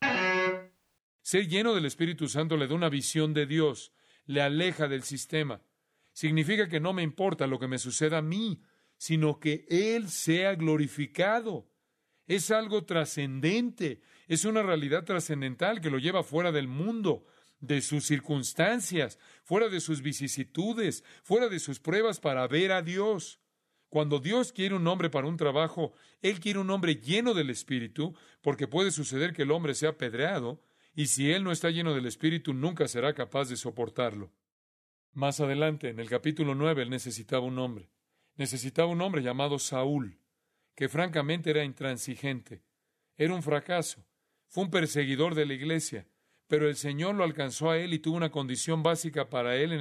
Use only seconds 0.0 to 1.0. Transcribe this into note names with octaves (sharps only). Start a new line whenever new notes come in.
C#4
B3
F#3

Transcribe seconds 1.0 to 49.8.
Ser lleno del Espíritu Santo le da una visión de Dios, le aleja del sistema. Significa que no me importa lo que me suceda a mí, sino que Él sea glorificado. Es algo trascendente, es una realidad trascendental que lo lleva fuera del mundo, de sus circunstancias, fuera de sus vicisitudes, fuera de sus pruebas para ver a Dios. Cuando Dios quiere un hombre para un trabajo, Él quiere un hombre lleno del Espíritu, porque puede suceder que el hombre sea apedreado, y si Él no está lleno del Espíritu, nunca será capaz de soportarlo. Más adelante, en el capítulo nueve, Él necesitaba un hombre. Necesitaba un hombre llamado Saúl, que francamente era intransigente. Era un fracaso. Fue un perseguidor de la iglesia pero el Señor lo alcanzó a él y tuvo una condición básica para él en